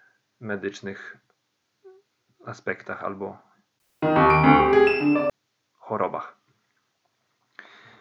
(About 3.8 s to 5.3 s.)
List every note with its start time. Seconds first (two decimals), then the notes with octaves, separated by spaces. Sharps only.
4.02 D#3
4.16 D#2
4.30 D7
4.44 D2
4.59 G4
4.73 G#4
4.87 E7
5.00 D3
5.15 D5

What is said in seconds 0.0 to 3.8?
medycznych aspektach albo